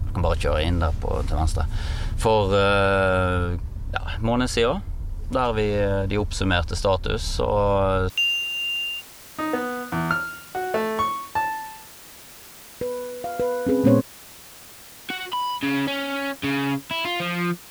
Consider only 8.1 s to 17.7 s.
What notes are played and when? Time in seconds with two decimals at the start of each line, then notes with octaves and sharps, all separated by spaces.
8.18 F7
9.39 D#4
9.53 B3
9.92 E2
10.11 F6
10.55 F#4
10.74 A3
10.99 C#6
11.35 A5
12.81 B4
13.24 F5
13.40 B4
13.66 C4 C#4 G#4 B4
13.84 A#2 G#3 B3 C#4 C5 C#5
15.10 F#4
15.33 B5
15.63 C#3
15.87 C#4
16.44 C#3
16.91 E4
17.05 F4
17.20 F3